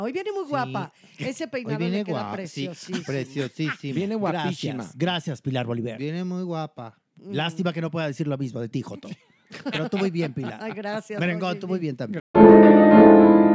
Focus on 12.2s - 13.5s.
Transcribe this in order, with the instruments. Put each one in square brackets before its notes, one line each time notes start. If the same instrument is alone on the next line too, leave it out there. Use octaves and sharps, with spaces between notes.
[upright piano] F3 G#3 C#4 E4 A4 [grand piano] F4
[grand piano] D#4
D4
D#4
[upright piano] F3 G#3 C#4 E4 A4 [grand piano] F4
[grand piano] E4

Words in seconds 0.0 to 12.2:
Hoy viene muy guapa. Ese peinado viene le queda guapa, sí, preciosísimo. preciosísima. Viene Gracias, gracias, Pilar Bolívar. Viene muy guapa. Lástima que no pueda decir lo mismo de ti, Joto. Pero tú muy bien, Pilar. Ay, gracias. Merengón, tú muy bien también.